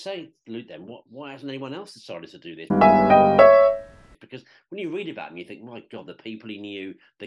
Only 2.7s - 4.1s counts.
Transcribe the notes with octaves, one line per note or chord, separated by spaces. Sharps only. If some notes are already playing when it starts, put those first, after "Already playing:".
Already playing: G1 G2 D#3 G#3
E5 G#5
D#5 G5
C#5 E5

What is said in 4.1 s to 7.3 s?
Because when you read about him, you think, my God, the people he knew, the